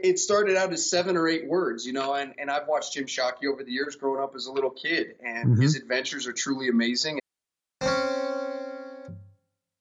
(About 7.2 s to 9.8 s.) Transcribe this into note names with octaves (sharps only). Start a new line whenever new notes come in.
C4 C#4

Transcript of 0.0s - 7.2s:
it started out as seven or eight words, you know, and, and I've watched Jim Shockey over the years growing up as a little kid, and Mhm. his adventures are truly amazing.